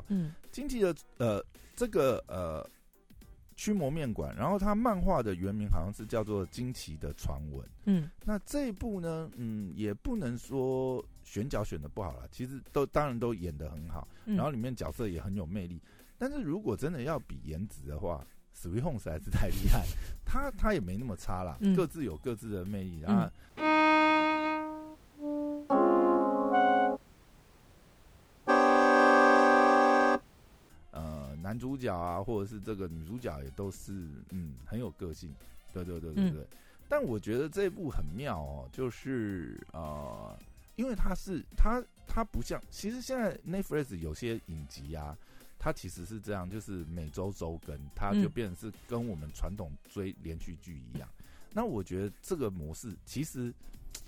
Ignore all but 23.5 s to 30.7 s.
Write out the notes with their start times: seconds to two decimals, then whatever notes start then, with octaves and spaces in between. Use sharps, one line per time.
23.60 D#4
25.15 D4
25.70 G#3 C4 C#4 F4
26.51 F#5
28.48 B3 D4 G4 C5 C#5 G5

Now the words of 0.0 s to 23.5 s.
嗯经济的呃这个呃驱魔面馆，然后它漫画的原名好像是叫做《惊奇的传闻》。嗯那这一部呢，嗯，也不能说选角选的不好了，其实都当然都演的很好，嗯，然后里面角色也很有魅力。但是如果真的要比颜值的话，Sweet Home 实在是太厉害，他他也没那么差啦，嗯各自有各自的魅力。然后、